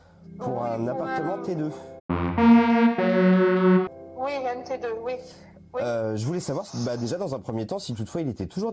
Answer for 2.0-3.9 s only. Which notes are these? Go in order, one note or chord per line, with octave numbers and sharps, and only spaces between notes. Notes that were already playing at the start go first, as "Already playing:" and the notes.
F2
A#3
F#3